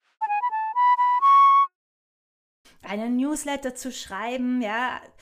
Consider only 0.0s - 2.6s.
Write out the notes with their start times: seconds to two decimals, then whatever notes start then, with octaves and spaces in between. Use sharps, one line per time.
0.21 A5
0.28 G#5
0.42 B5
0.51 A5
0.75 B5
0.98 B5
1.21 C#6